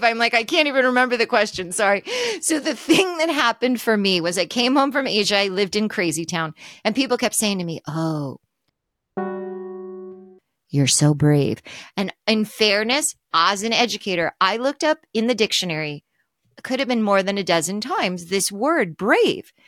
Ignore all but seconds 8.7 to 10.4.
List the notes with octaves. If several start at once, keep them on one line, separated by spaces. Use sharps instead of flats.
G3 F#4